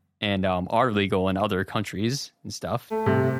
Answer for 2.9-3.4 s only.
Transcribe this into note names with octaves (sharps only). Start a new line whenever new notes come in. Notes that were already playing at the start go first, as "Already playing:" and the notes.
Already playing: A3
C3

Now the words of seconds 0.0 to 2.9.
and um, are legal in other countries and stuff.